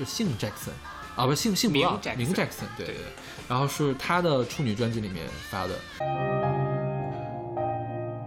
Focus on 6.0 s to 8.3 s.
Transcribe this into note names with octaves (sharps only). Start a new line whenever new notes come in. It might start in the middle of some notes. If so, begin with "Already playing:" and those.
Already playing: C#2 D#5 G5
C3 G3
C#2 F5 G#5
C3 G3
A#1
A#2 F3
A#1 D#5 G5
A#2 F3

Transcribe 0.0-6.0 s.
就姓 Jackson，啊不姓姓名 Brown，Jackson。名 Jackson，对对。对。然后是他的处女专辑里面发的，